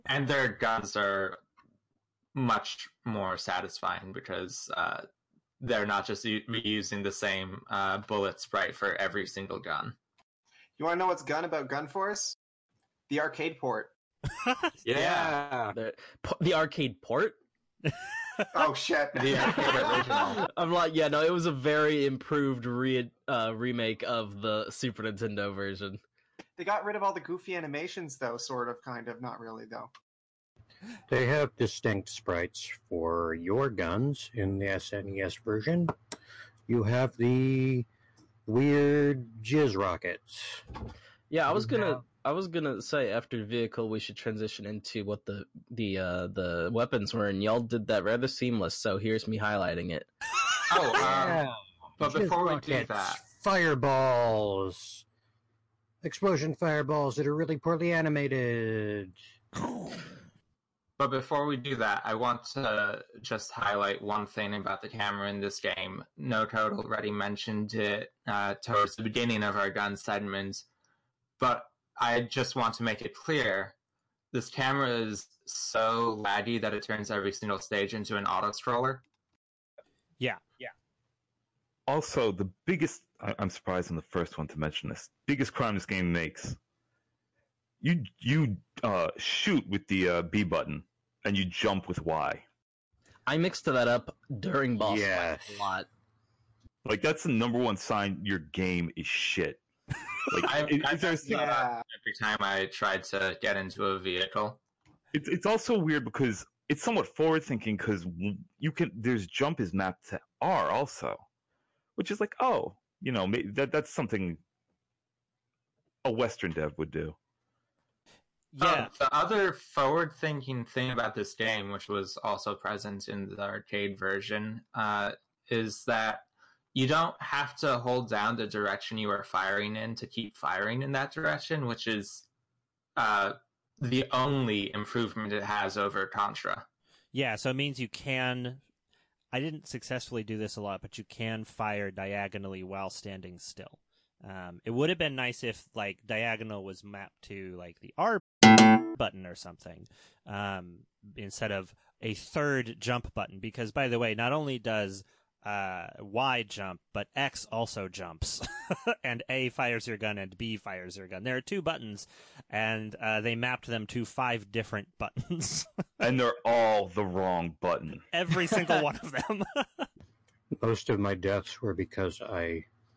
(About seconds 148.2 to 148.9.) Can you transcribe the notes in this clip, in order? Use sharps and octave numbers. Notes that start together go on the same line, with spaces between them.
A2
A2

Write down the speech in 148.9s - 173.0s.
button or something, um, instead of a third jump button. Because by the way, not only does uh, Y jump, but X also jumps, and A fires your gun and B fires your gun. There are two buttons, and uh, they mapped them to five different buttons. and they're all the wrong button. Every single one of them. Most of my deaths were because I